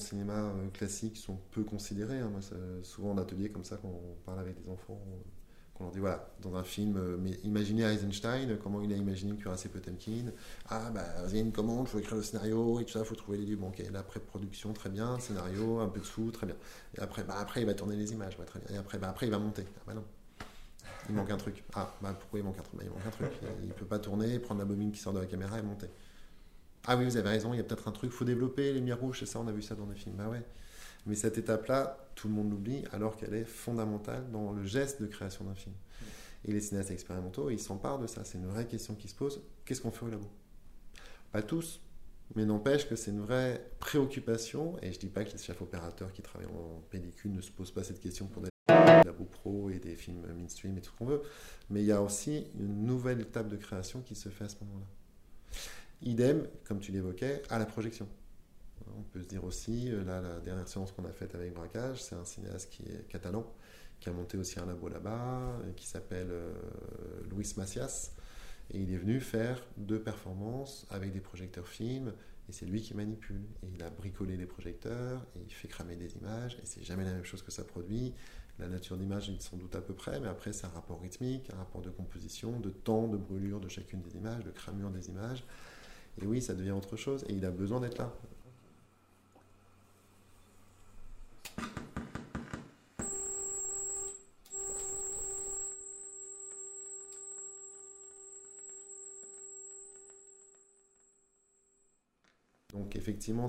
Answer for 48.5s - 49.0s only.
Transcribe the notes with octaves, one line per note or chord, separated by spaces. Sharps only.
D3 E3 F#3 A#3 D#4
E3